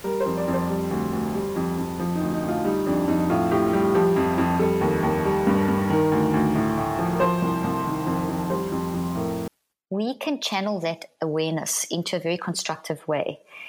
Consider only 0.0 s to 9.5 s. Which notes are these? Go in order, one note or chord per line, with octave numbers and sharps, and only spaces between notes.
G3 A#4
C5
F2
D5
F2
C5
G3
D2
D2
G3
F2
F2
F3
D#4
D2
D#4
D2
F4
G3 D#4
F2 D4
F2 D#4
A2 F4
A2 G4
G3 G4
F3 G4
F2
F2
G3 A4
D#2
D#2
G3
G2
G2
D#3 A#4
D2
D2
A2
A2
F3
A#4
F3 C5
C2
C2
D#3
F2
F2
G3 C5
F2
F2
A2 A#4